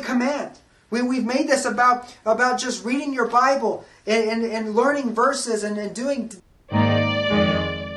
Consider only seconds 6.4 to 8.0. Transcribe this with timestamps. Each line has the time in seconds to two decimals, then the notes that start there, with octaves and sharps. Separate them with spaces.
6.72 G#2 D#3 A#3 D#4 D5
7.30 F2 D#3 G#3